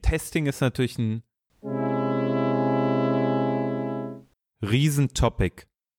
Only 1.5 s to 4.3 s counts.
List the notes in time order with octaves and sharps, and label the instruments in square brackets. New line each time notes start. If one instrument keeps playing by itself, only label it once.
[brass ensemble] C3 G#3 C#4 E4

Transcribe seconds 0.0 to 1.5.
Testing ist natürlich ein